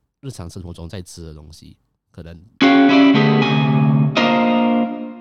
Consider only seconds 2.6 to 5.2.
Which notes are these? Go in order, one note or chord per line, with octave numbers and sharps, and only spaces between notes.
C#4 F#4 G#4 C#5 F5 G5
C#4 E4 G4 D5
D3 A3 B3 G4 G#4
D2 C3 G#5
A#3 D4 F4 A#4 C5 D#5